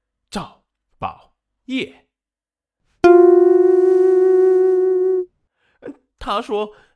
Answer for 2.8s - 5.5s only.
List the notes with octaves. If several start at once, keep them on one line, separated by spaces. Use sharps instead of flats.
F4 F#4